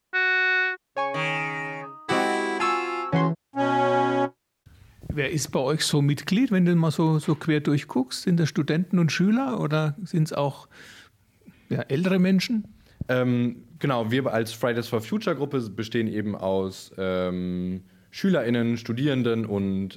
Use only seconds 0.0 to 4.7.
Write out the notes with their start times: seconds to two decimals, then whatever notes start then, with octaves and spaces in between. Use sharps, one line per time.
0.14 F#4
0.96 C#3 C#5 G#5 C#6
1.14 D#3
2.09 G#3 C4 E4 F#4 G4 A4
2.60 F4 G#5 A5 C#6 E6
3.12 C#2 E3 C#4 F#4 C6
3.56 B2 C#4